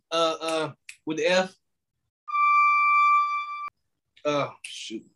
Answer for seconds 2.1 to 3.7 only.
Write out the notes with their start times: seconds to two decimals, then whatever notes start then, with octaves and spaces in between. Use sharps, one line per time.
2.30 D6